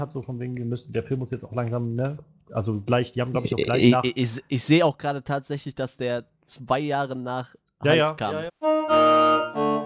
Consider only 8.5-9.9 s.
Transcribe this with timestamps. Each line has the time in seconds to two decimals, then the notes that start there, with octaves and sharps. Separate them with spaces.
8.63 D#4
8.89 A#2 D#4 D#5 F6
9.54 D3 A3